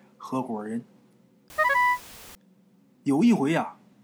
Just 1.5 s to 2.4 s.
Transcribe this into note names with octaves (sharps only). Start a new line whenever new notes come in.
D#5
B5
C#5
B5